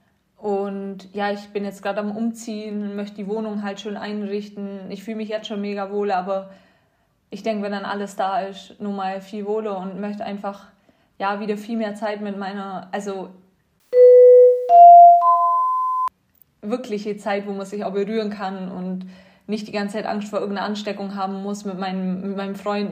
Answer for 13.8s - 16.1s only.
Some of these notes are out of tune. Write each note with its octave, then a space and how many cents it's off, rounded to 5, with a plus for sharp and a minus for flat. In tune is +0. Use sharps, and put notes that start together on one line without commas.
B4 +10
F5 -10
C6 -40